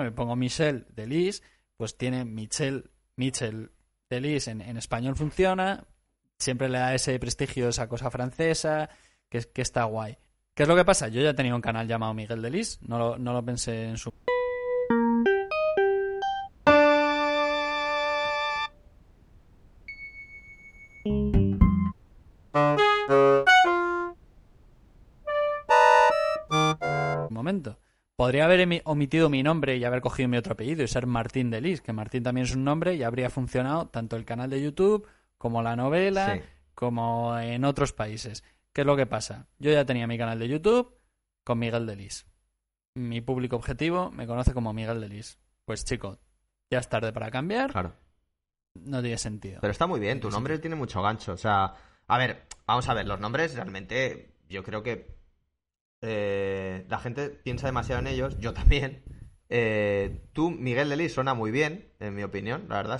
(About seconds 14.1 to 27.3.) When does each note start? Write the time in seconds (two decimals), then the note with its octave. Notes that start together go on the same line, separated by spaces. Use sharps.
14.28 B4
14.90 A#3
15.26 G4
15.51 D#5
15.77 G4
16.22 G5
16.67 D4 D5 A5 D6
19.88 C#7
21.06 C#2 G#3
21.34 G2 G3
21.61 F2 G3 C6
22.54 D3
22.77 G#4
23.09 C#3
23.47 F#5
23.65 F4
25.27 D5
25.70 B4 D5 D#5 A5 A#5
26.10 E6
26.51 D#3 D6
26.82 E2 D3 F5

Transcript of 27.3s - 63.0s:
momento. Podría haber omitido mi nombre y haber cogido mi otro apellido y ser Martín Delis, que Martín también es un nombre y habría funcionado tanto el canal de YouTube como la novela, Sí. como en otros países. ¿Qué es lo que pasa? Yo ya tenía mi canal de YouTube con Miguel Delis. Mi público objetivo me conoce como Miguel Delis. Pues chico, ya es tarde para cambiar, Claro. no tiene sentido. Pero está muy bien, tu nombre tiene mucho gancho. O sea, a ver, vamos a ver, los nombres realmente yo creo que eh, la gente piensa demasiado en ellos, yo también. Eh, tú, Miguel Delis, suena muy bien, en mi opinión, la verdad.